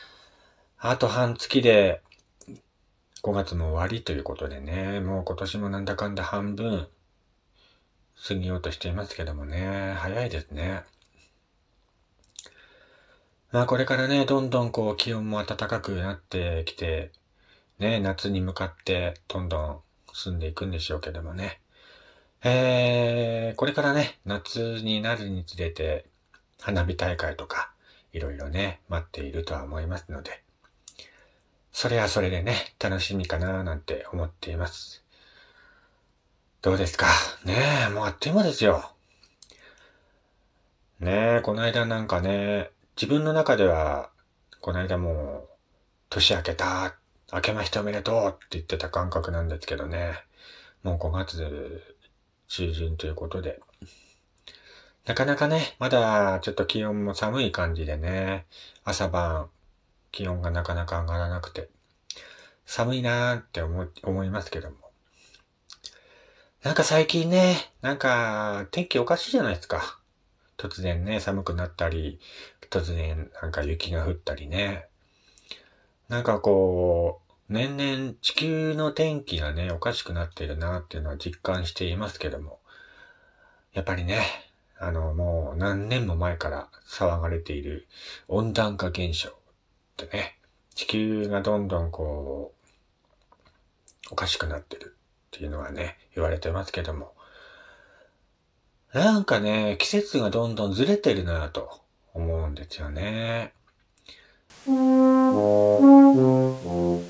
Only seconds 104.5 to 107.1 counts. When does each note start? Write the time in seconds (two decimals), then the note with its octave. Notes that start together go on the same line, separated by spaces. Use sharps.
104.69 C4
105.32 G#2
105.79 C#4
106.14 C3
106.63 F2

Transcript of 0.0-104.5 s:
あと半月で 5月も終わりということでね、もう今年もなんだかんだ半分 過ぎようとしていますけどもね、早いですね。まあこれからね、どんどんこう気温も暖かくなってきて、ね、夏に向かってどんどん進んでいくんでしょうけどもね。えー、これからね、夏になるにつれて、花火大会とか、いろいろね、待っているとは思いますので、それはそれでね、楽しみかななんて思っています。どうですか？ねえ、もうあっという間ですよ。ねえ、この間なんかね、自分の中では、この間もう、年明けた明けましておめでとうって言ってた感覚なんですけどね。もう5月 中旬ということで。なかなかね、まだちょっと気温も寒い感じでね、朝晩気温がなかなか上がらなくて、寒いなーって思思いますけども。なんか最近ね、なんか天気おかしいじゃないですか。突然ね、寒くなったり、突然なんか雪が降ったりね。なんかこう、年々地球の天気がね、おかしくなってるなっていうのは実感していますけども、やっぱりね、あの、もう何年も前から騒がれている温暖化現象ってね、地球がどんどんこう、おかしくなってるっていうのはね、言われてますけども、なんかね、季節がどんどんずれてるなぁと思うんですよね。